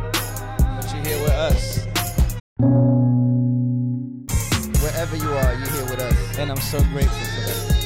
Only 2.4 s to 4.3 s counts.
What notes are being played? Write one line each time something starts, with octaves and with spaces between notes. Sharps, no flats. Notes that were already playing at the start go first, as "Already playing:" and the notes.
B2 C#4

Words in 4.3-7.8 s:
Wherever you are, you're here with us. And I'm so grateful for